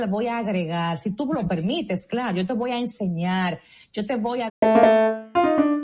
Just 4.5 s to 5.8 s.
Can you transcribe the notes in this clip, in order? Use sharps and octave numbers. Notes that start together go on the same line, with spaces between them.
A3
A#3
A3
F4
D#4
D4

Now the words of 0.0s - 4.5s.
la voy a agregar. Si tú lo permites, claro, yo te voy a enseñar. Yo te voy a